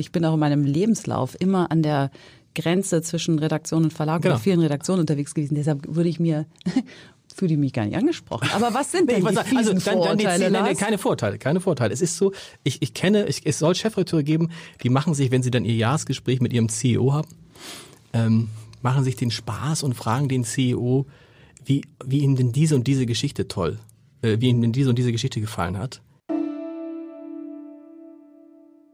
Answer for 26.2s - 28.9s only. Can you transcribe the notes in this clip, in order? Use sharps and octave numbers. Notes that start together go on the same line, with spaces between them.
D4 E4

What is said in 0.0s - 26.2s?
Ich bin auch in meinem Lebenslauf immer an der Grenze zwischen Redaktion und Verlag Genau. oder vielen Redaktionen unterwegs gewesen. Deshalb würde ich mir, fühle ich mich gar nicht angesprochen. Aber was sind Nee, denn wollte die sagen, also dann, dann die, Vorurteile, nee, nee, keine Vorteile, keine Vorteile. Es ist so, ich, ich kenne, ich, es soll Chefredakteure geben, die machen sich, wenn sie dann ihr Jahresgespräch mit ihrem CEO haben, ähm, machen sich den Spaß und fragen den CEO, wie, wie ihm denn diese und diese Geschichte toll, äh, wie ihm denn diese und diese Geschichte gefallen hat.